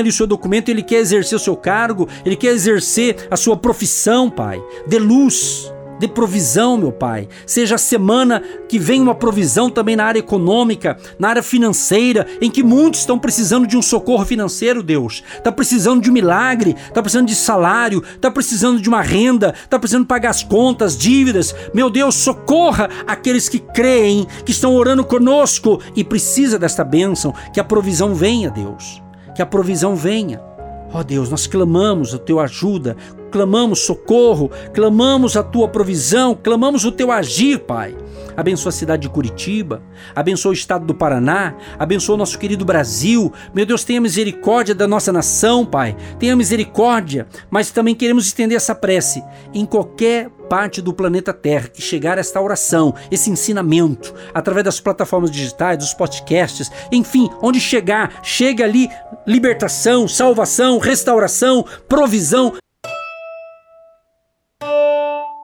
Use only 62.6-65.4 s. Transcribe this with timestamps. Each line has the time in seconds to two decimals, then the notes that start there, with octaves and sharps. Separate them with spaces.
62.84 E5
64.61 D4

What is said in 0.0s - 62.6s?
ali o seu documento, ele quer exercer o seu cargo, ele quer exercer a sua profissão, pai. De luz de provisão, meu Pai. Seja a semana que vem uma provisão também na área econômica, na área financeira, em que muitos estão precisando de um socorro financeiro, Deus. Está precisando de um milagre, está precisando de salário, está precisando de uma renda, está precisando pagar as contas, dívidas. Meu Deus, socorra aqueles que creem, que estão orando conosco e precisa desta bênção, que a provisão venha, Deus. Que a provisão venha. Ó oh Deus, nós clamamos a teu ajuda, clamamos socorro, clamamos a tua provisão, clamamos o teu agir, Pai. Abençoa a cidade de Curitiba, abençoa o estado do Paraná, abençoa o nosso querido Brasil. Meu Deus, tenha misericórdia da nossa nação, Pai. Tenha misericórdia, mas também queremos estender essa prece em qualquer parte do planeta Terra que chegar esta oração, esse ensinamento, através das plataformas digitais, dos podcasts, enfim, onde chegar, chega ali libertação, salvação, restauração, provisão,